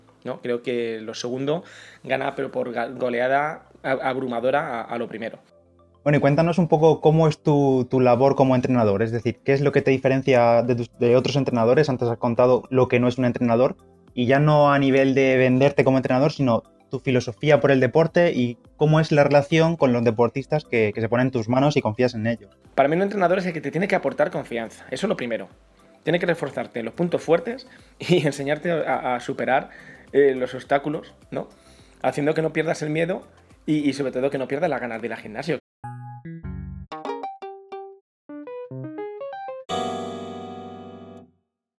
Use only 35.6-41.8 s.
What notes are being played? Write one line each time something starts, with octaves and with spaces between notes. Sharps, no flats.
B2 G#5
E3
C2 F2 C#3 F#3
D#3
C#4 G#4 A#4
G5
G4
G4
D4
B4
C3
D#4
G#4
C#5
G5
C5
G2 E3 F#3 A#3 B3